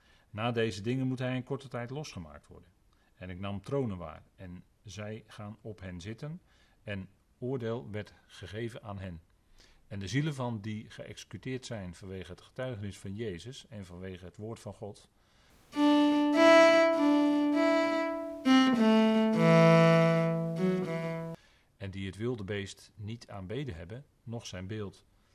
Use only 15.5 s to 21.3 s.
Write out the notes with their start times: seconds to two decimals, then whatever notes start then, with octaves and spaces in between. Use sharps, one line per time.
15.75 D4
16.35 E4
16.95 D4
17.54 E4
18.46 C4
18.76 A3
19.36 E3
20.57 F#3
20.86 E3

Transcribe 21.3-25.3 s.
en die het wilde beest niet aanbeden hebben, noch zijn beeld,